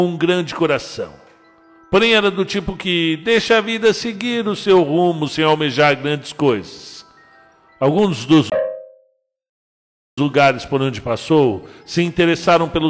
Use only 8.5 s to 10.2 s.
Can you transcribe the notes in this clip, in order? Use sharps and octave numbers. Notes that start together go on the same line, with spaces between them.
C5 C#5 D#5